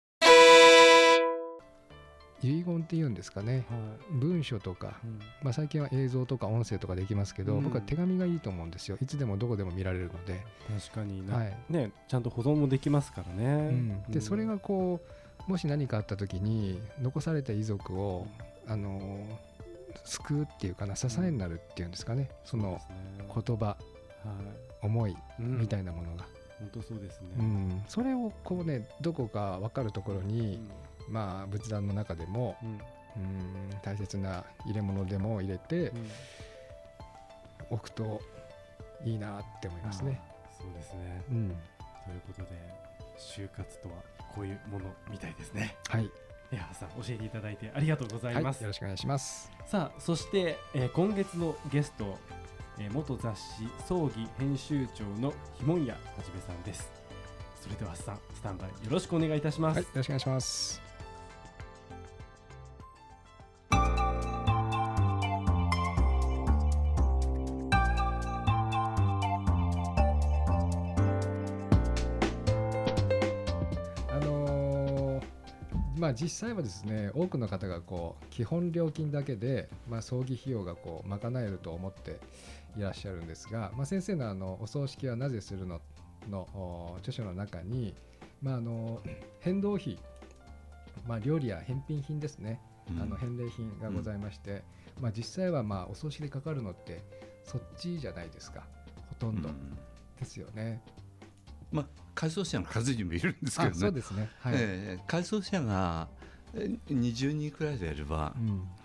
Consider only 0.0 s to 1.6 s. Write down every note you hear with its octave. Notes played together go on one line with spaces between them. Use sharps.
E4 B4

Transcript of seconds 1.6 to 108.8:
遺言っていうんですかね。は文書とかいうん。まあ、最近は映像とか音声とかできますけど、うん。僕は手紙がいいと思うんですよ。いつでもどこでも見られるので、確かにな。はい。ねちゃんと保存もできますからね。うん。でそれがこうもし何かあった時に残された遺族を、あのー救うっていうかな支えになるっていうんですかね、その言葉は思いいみたいななものが、本当そうですうねん。それをこうねどこか分かるところに、まあ仏壇の中でもうん。うん大切な入れ物でも入れてうんおくといいなって思いますね。そうですね。うん、ということで就活とはこういうものみたいですね。はい。江原さん教えていただいてありがとうございます、はい、よろしくお願いします。さあそして、えー今月のゲスト、えー元雑誌葬儀編集長のひもんやはじめさんです。それではさんスタンバイよろしくお願いいたします、はいよろしくお願いしますまあ実際はですね多くの方がこう基本料金だけで、まあ、葬儀費用がこう賄えると思っていらっしゃるんですが、まあ、先生のあのお葬式はなぜするののお著書の中に、まあ、あの変動費、まあ、料理や返品品ですね、あの返礼品がございまして、まあ、実際はまあお葬式でかかるのってそっちじゃないですかほとんどうんですよね。まあ改装者の数にもいるんですけどあそうね。ですね。はい。えー改装者が えー20人くらいでやれば、うん。